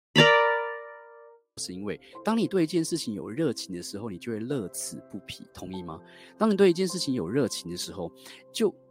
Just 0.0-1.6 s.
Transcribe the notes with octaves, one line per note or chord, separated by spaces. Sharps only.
A#4 D5 A#5 B5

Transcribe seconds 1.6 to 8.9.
是因为当你对一件事情有热情的时候，你就会乐此不疲，同意吗？当你对一件事情有热情的时候，就